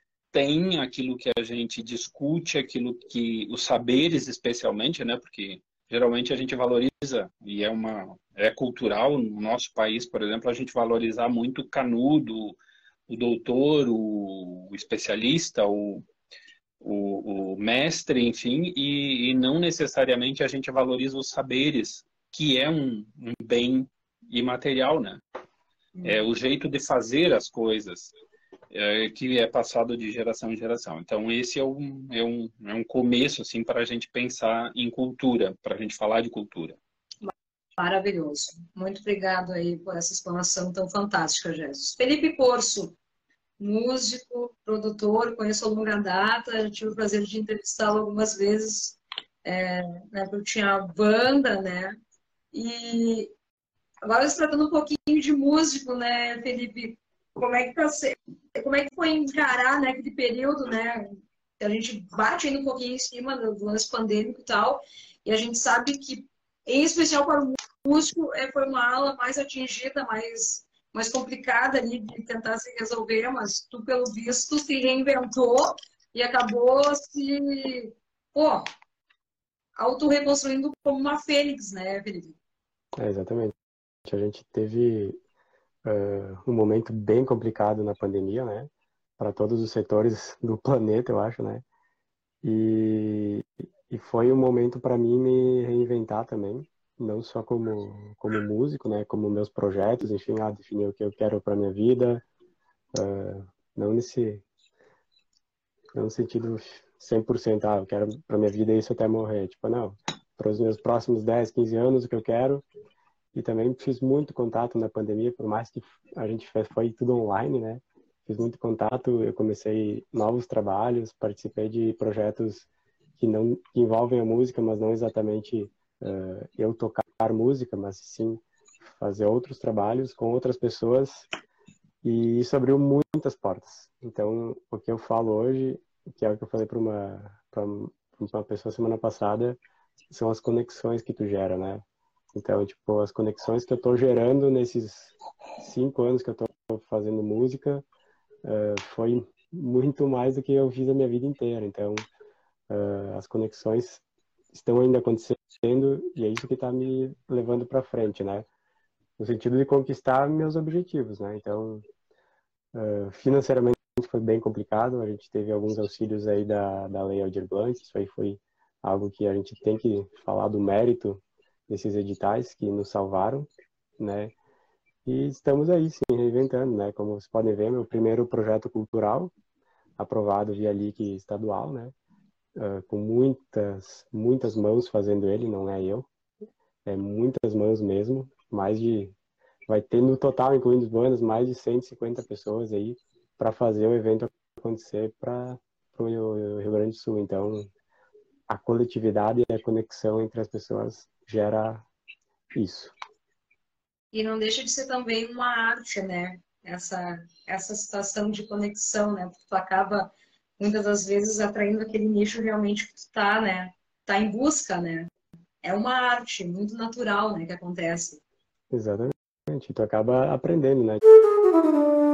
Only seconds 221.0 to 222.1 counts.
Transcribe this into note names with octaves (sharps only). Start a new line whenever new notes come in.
A4
G#4
F#4
E4
D#4
D4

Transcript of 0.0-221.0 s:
tem, aquilo que a gente discute, aquilo que os saberes especialmente, né? Porque geralmente a gente valoriza e é uma é cultural no nosso país, por exemplo, a gente valorizar muito o canudo, o doutor, o, especialista, o, o, o, mestre, enfim, e, e, não necessariamente a gente valoriza os saberes, que é um, um bem imaterial, né? É o jeito de fazer as coisas é, que é passado de geração em geração. Então esse é um, é um, é um começo assim para a gente pensar em cultura, para a gente falar de cultura. Maravilhoso. Muito obrigado aí por essa explanação tão fantástica, Jesus. Felipe Corso, músico, produtor, conheço a longa data, tive o prazer de entrevistá-lo algumas vezes, é, né, eu tinha banda, né, e agora se tratando um pouquinho de músico, né, Felipe, como é que tá, como é que foi encarar, né, aquele período, né, a gente bate ainda um pouquinho em cima do lance pandêmico e tal, e a gente sabe que, em especial para o músico, é, foi uma ala mais atingida, mais mais complicada ali de tentar se resolver, mas tu, pelo visto, se reinventou e acabou se, pô, auto-reconstruindo como uma fênix, né, Felipe? É, exatamente. A gente teve uh, um momento bem complicado na pandemia, né, para todos os setores do planeta, eu acho, né, e, e foi um momento para mim me reinventar também, não só como, como músico, né, como meus projetos, enfim, ah, definir o que eu quero para minha vida, uh, não nesse não no sentido 100%, ah, eu quero para minha vida isso até morrer, tipo, não, para os meus próximos 10, 15 anos o que eu quero, e também fiz muito contato na pandemia, por mais que a gente fez, foi tudo online, né, fiz muito contato, eu comecei novos trabalhos, participei de projetos que não que envolvem a música, mas não exatamente uh, eu tocar música, mas sim fazer outros trabalhos com outras pessoas e isso abriu muitas portas. Então, o que eu falo hoje, que é o que eu falei para uma para uma pessoa semana passada, são as conexões que tu gera, né? Então, tipo, as conexões que eu estou gerando nesses cinco anos que eu estou fazendo música uh, foi muito mais do que eu fiz a minha vida inteira. Então, uh, as conexões estão ainda acontecendo e é isso que está me levando para frente, né? No sentido de conquistar meus objetivos, né? Então, uh, financeiramente foi bem complicado, a gente teve alguns auxílios aí da, da Lei Aldir Blanc, isso aí foi algo que a gente tem que falar do mérito desses editais que nos salvaram, né? E estamos aí, sim, reinventando, né? Como vocês podem ver, meu primeiro projeto cultural, aprovado via LIC estadual, né? Uh, com muitas, muitas mãos fazendo ele, não é eu. É muitas mãos mesmo, mais de vai ter no total, incluindo os bandas, mais de 150 pessoas aí para fazer o evento acontecer para o Rio Grande do Sul. Então, a coletividade e a conexão entre as pessoas gera isso. E não deixa de ser também uma arte, né? Essa, essa situação de conexão, né? Porque tu acaba muitas das vezes atraindo aquele nicho realmente que tu tá, né? Tá em busca, né? É uma arte muito natural, né, que acontece. Exatamente. Tu acaba aprendendo, né?